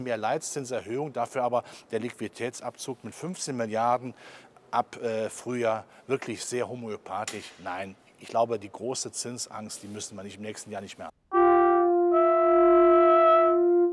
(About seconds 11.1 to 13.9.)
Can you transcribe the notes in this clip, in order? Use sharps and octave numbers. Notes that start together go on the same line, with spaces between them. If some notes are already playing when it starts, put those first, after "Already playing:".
F4 G4
E5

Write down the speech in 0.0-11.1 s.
mehr Leitzinserhöhung, dafür aber der Liquiditätsabzug mit 15 Milliarden ab äh, Frühjahr wirklich sehr homöopathisch. Nein, ich glaube, die große Zinsangst, die müssen wir nicht im nächsten Jahr nicht mehr